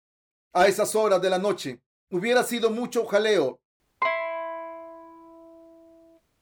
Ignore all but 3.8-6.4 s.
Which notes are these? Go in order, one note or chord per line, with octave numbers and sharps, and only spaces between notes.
E4 C6